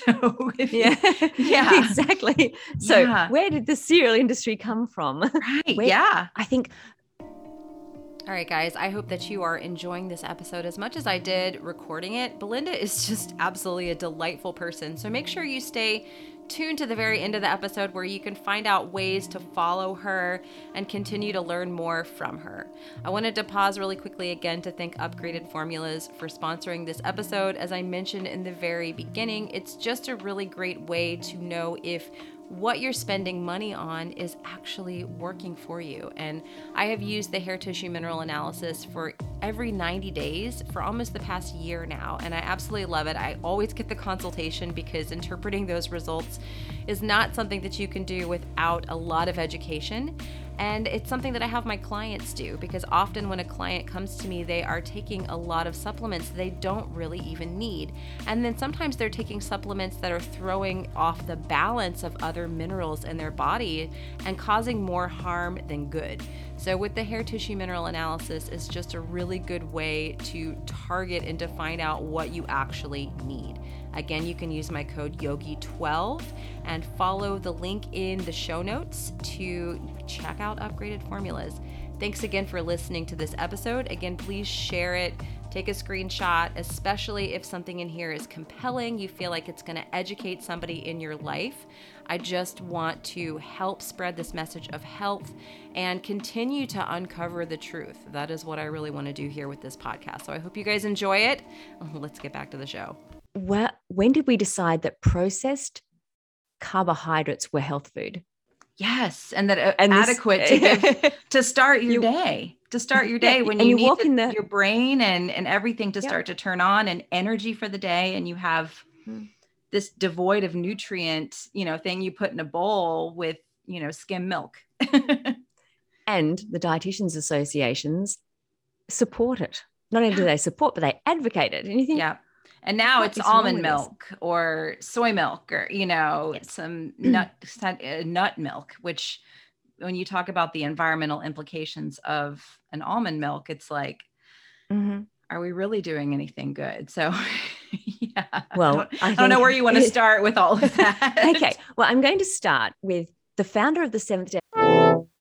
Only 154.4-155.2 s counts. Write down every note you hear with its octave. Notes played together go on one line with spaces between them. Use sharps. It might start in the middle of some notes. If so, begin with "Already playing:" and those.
E2 C3 E3 A4